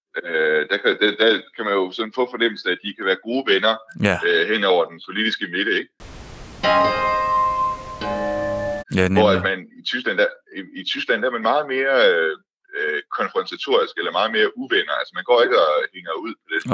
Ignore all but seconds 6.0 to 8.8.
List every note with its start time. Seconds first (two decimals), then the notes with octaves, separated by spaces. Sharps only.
6.63 C4 C#4 D#5 C6
6.80 C5 D#5
8.01 G#2 D5